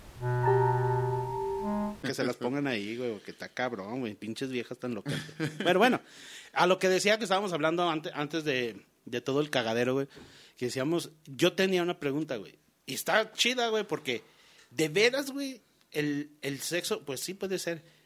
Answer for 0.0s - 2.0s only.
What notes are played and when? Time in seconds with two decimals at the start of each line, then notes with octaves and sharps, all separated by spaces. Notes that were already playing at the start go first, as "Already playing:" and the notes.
0.19 B2
0.43 G4 A5 A#5
1.61 G#3